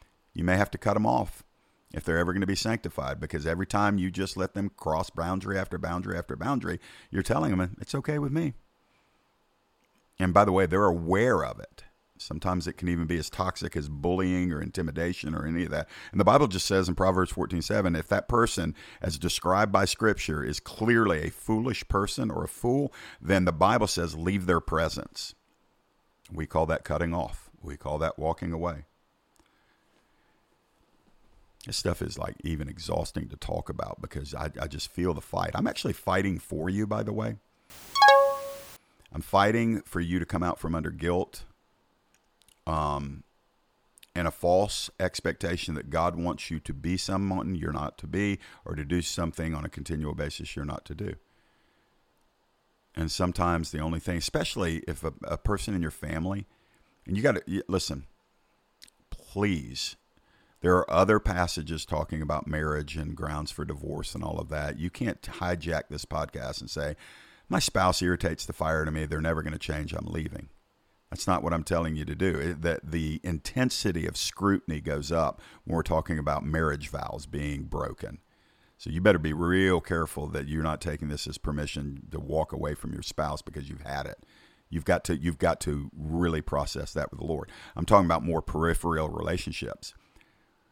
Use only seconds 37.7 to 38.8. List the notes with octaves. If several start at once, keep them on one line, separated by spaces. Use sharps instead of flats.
C#6
G#5
C#5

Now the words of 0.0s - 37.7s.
You may have to cut them off if they're ever going to be sanctified because every time you just let them cross boundary after boundary after boundary, you're telling them it's okay with me. And by the way, they're aware of it. Sometimes it can even be as toxic as bullying or intimidation or any of that. And the Bible just says in Proverbs 14:7, if that person as described by scripture is clearly a foolish person or a fool, then the Bible says leave their presence. We call that cutting off. We call that walking away. This stuff is like even exhausting to talk about because I, I just feel the fight. I'm actually fighting for you, by the way.